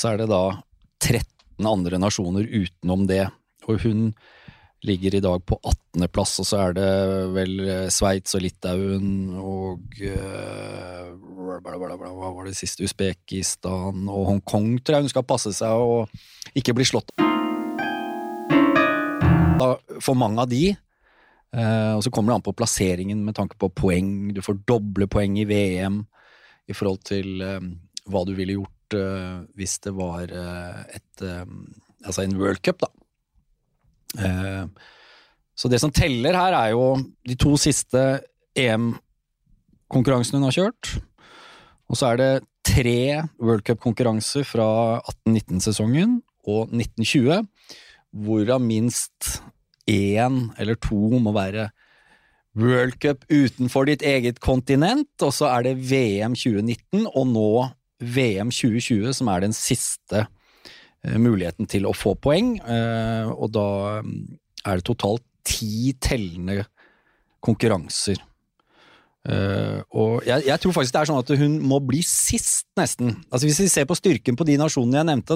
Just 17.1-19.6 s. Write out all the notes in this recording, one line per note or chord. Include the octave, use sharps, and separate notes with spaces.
A3 A#3 C4 D#4 F4
G5 G#5
C#4 D4 E4 A#4 C5 C#5
D#5 D6 F#6 G#6 A6
F1 E2